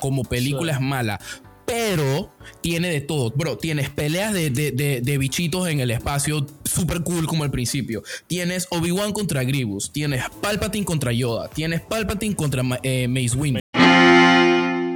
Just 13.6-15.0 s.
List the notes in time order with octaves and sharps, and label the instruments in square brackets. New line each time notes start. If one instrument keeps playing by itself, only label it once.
[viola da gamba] F3 C4 F4